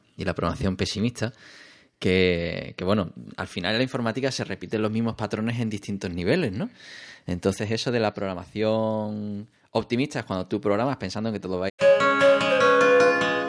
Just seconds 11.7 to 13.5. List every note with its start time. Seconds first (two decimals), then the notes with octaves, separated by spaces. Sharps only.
11.81 G#3 C#5
12.00 C#4
12.21 G#3 C#5
12.41 G#3
12.50 C5
12.60 C#4 B4
12.81 F4
13.00 F4
13.21 G#3